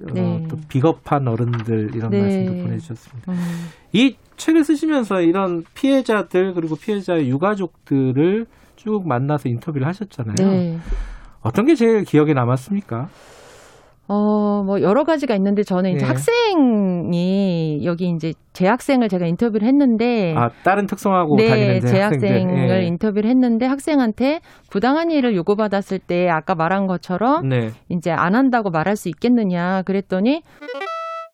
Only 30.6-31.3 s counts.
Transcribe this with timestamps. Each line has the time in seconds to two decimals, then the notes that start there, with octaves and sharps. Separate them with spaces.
30.61 D4
30.68 B4
30.74 C#4
30.80 G4
30.87 E5